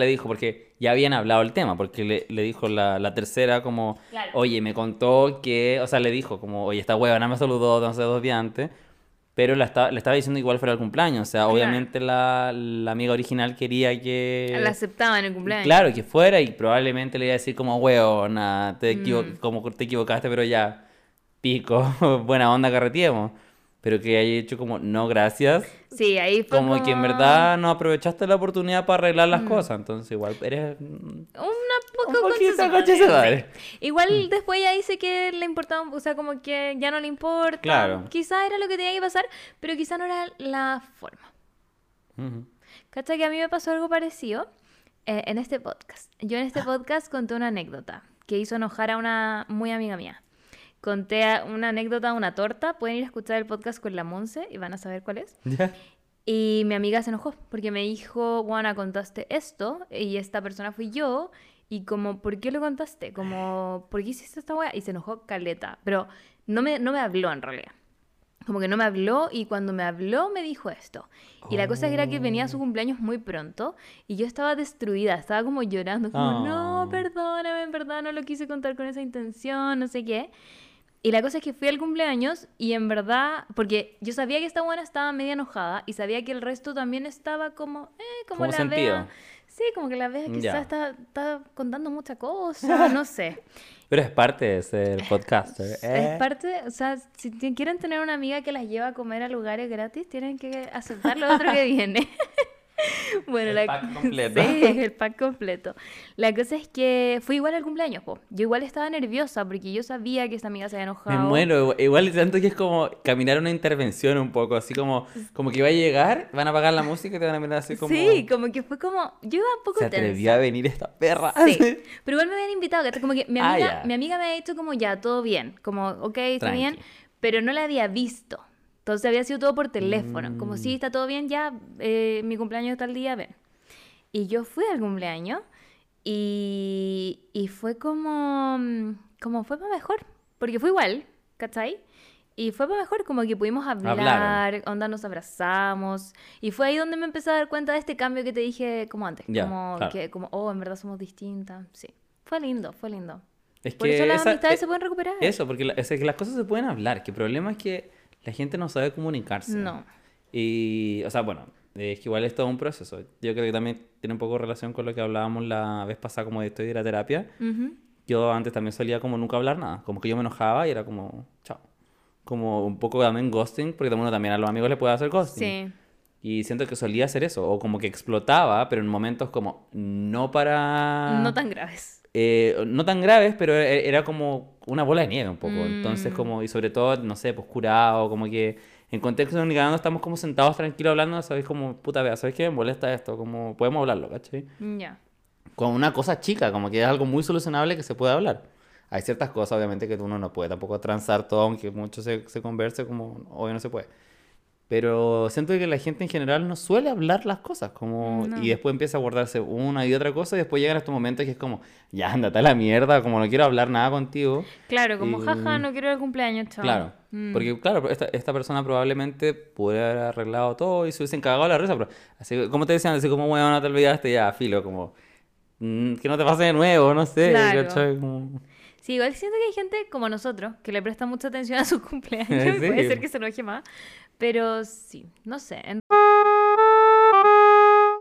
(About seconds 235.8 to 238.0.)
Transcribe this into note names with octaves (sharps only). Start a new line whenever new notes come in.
G#4
G#4
A4
G4
G#4